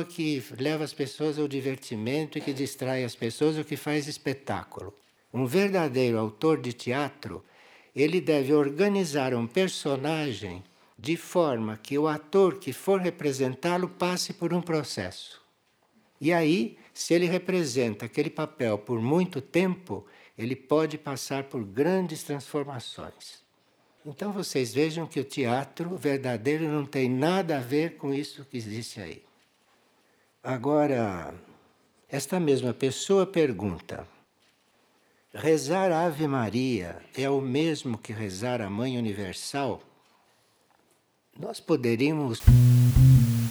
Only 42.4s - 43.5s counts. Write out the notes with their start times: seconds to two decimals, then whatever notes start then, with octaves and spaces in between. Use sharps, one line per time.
42.47 B2
42.96 E2 C3
43.15 A#2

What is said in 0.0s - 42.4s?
que leva as pessoas ao divertimento e que distrai as pessoas ou que faz espetáculo. Um verdadeiro autor de teatro, ele deve organizar um personagem de forma que o ator que for representá-lo passe por um processo. E aí, se ele representa aquele papel por muito tempo, ele pode passar por grandes transformações. Então vocês vejam que o teatro verdadeiro não tem nada a ver com isso que existe aí. Agora, esta mesma pessoa pergunta: rezar a Ave Maria é o mesmo que rezar a Mãe Universal? Nós poderíamos